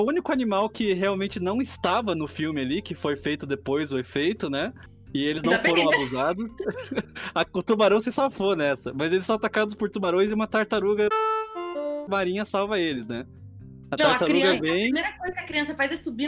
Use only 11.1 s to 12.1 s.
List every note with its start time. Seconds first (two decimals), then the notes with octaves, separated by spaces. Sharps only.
11.11 A4
11.55 F4
11.75 D4